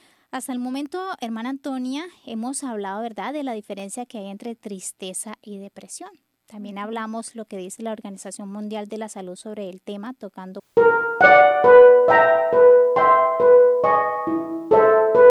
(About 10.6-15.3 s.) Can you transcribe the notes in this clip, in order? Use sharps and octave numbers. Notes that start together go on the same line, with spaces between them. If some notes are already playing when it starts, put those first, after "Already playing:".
A#4
D5 F#5
B4
E5 G5 A#5
B4
E5 G5 C6
B4
D#5 G#5 C#6
E4
A4 C5 E5
B4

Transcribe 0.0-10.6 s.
Hasta el momento, hermana Antonia, hemos hablado, ¿verdad?, de la diferencia que hay entre tristeza y depresión. También hablamos lo que dice la Organización Mundial de la Salud sobre el tema, tocando